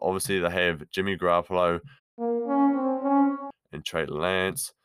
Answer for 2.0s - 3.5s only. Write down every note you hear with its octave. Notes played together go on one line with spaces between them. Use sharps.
A#3
C#4
C4
C#4